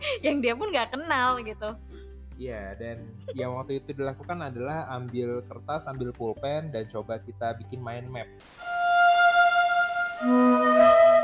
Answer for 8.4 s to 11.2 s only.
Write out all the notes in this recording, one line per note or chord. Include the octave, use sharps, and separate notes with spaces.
F5
B3 D#5
E5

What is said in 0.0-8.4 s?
yang dia pun nggak kenal gitu Iya, dan yang waktu itu dilakukan adalah ambil kertas, ambil pulpen, dan coba kita bikin mind map.